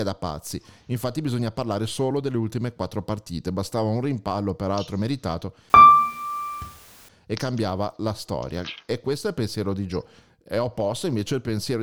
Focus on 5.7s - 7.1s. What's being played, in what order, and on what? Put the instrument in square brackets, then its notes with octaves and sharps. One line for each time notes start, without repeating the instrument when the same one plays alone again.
[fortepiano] D6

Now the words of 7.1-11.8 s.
e cambiava la storia. E questo è il pensiero di Joe. È opposto invece il pensiero